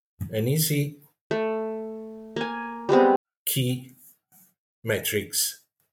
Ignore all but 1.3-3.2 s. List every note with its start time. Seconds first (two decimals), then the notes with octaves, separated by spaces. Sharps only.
1.31 A3
2.36 A#3 G#5
2.89 G3 G#3 B3 C4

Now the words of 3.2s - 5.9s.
key metrics